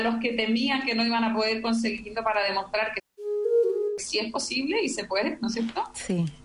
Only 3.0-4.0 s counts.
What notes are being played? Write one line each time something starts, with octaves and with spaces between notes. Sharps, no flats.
G#4
A#4
F#4
G#4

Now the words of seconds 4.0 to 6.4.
sí es posible y se puede, ¿no es cierto? Sí.